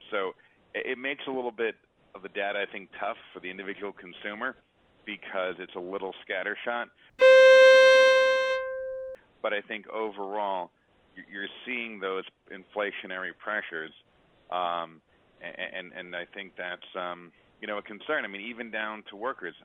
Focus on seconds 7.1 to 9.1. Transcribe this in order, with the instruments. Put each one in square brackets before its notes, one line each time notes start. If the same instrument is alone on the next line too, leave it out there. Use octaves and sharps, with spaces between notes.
[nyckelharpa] C5